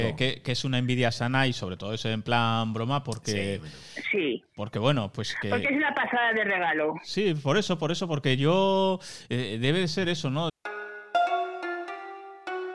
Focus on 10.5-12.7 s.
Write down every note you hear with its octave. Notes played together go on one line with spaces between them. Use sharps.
G#3
F5
F#4
F4
G4
F#4